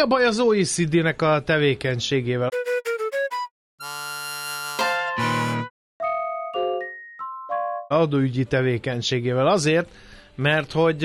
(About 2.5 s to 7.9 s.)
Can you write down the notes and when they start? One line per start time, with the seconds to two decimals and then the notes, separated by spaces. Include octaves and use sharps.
2.52 B4
2.65 B4
2.86 A#4
2.99 A4
3.12 C#5
3.31 B5
3.81 D3 F6
4.79 C5 F5 A5
5.18 A#2 D#3 C#4 B4
6.00 E5 F5 D#6 C#7
6.54 F#4 G#4 C5 F5 D6 F7
6.81 A#6
7.19 C6 E6
7.49 D5 F5 C6 C#6 G#6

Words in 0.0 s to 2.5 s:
a baj az OECD-nek a tevékenységével,